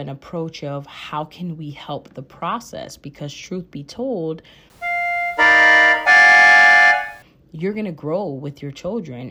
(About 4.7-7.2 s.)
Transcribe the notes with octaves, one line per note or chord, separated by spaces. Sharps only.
F5
D#4 A#4 D5 F5 A#5 B5
D5 F5 F#5 G#5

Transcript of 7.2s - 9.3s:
you're going to grow with your children